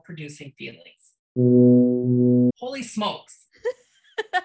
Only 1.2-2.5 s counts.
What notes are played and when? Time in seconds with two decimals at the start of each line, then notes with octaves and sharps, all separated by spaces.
1.37 B2
2.05 B2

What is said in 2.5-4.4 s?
Holy smokes.